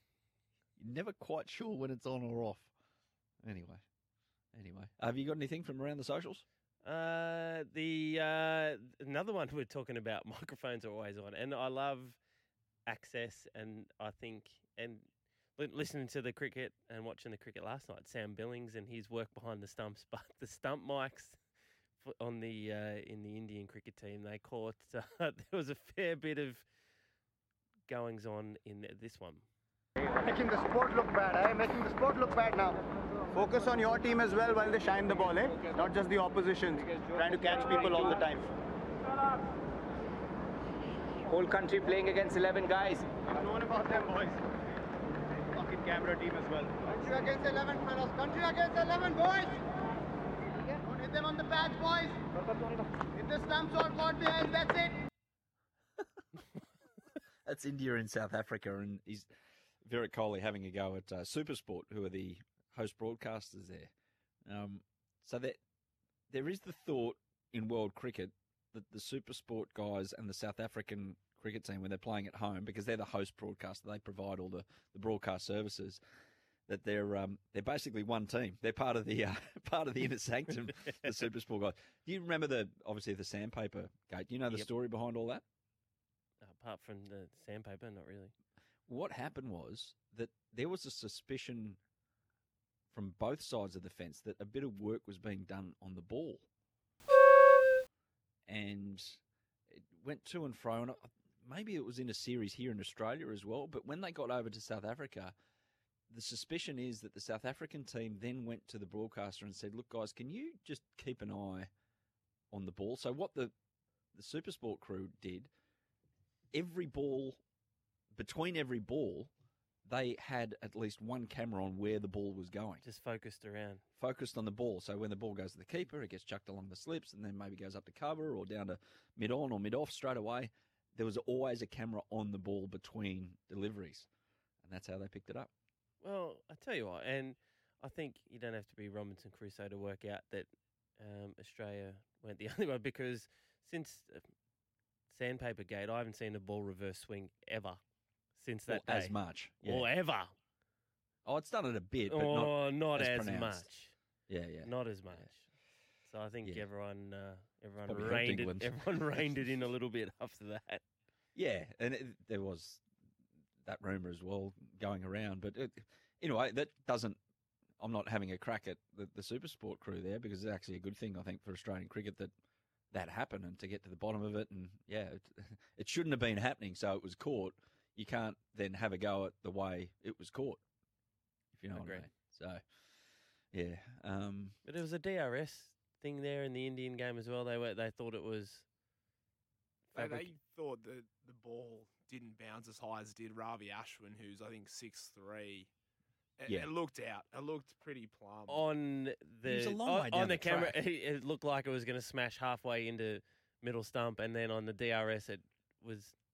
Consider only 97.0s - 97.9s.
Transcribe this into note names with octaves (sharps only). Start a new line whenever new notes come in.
C5 C#5